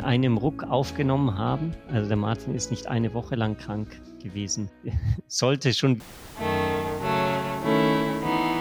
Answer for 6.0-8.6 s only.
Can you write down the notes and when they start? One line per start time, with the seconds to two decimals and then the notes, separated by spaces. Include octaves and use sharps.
6.37 F#2 D#3 A3
6.98 C#3 F#3 A3 C#4
7.60 D#3 A3 C#4 E4
8.21 E3 B3 D#4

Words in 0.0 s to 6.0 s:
einem Ruck aufgenommen haben. Also der Martin ist nicht eine Woche lang krank gewesen. Sollte schon